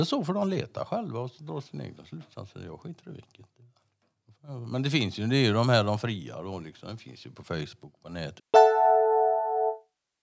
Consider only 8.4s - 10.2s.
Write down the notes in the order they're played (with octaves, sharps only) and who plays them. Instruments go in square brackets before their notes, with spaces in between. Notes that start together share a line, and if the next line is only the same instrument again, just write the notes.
[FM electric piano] A4 E5 F#5 A5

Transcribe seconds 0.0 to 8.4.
så får de leta själva och dra sina egna slutsatser. Jag skiter i vilket. Men det finns ju, det är ju de här de fria då liksom. Det finns ju på Facebook, på nätet